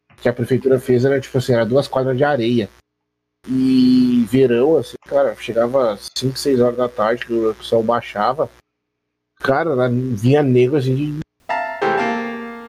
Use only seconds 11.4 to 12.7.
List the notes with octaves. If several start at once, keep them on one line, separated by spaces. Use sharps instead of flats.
E5 F5 A5 A#5
C3 E3 G#3 A3 G4 C5
A#3 F5 A5